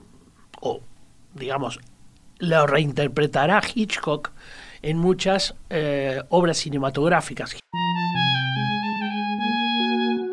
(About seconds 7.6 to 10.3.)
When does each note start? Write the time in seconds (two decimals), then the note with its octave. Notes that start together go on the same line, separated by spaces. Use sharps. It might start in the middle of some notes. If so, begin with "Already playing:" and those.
7.73 F3 A#5
7.94 A5
8.14 C3 G#5
8.35 G5
8.56 G#3 G#5
8.83 A5
8.96 G#3 G5
9.10 G#5
9.38 A#3 G#5
9.80 F#4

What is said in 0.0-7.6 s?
o digamos, lo reinterpretará Hitchcock en muchas eh, obras cinematográficas.